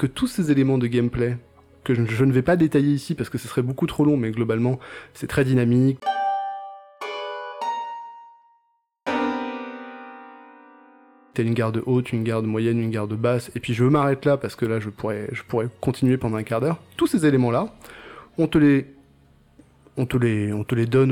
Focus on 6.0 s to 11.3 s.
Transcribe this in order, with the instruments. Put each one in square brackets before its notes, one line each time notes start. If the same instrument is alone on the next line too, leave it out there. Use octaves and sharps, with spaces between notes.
[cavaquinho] D5 G5
G#4 B4 D5 C#6
A#5
[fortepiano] B3 C4 D4 G4 A#4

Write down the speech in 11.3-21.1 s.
t'as une garde haute, une garde moyenne, une garde basse, et puis je m'arrête là parce que là, je pourrais, je pourrais continuer pendant un quart d'heure. Tous ces éléments-là, on te les, donne